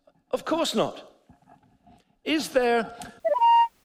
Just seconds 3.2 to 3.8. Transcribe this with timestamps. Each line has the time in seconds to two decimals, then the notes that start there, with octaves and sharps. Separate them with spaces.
3.25 E5
3.30 D5
3.35 B5
3.40 A#5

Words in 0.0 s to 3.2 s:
Of course not. Is there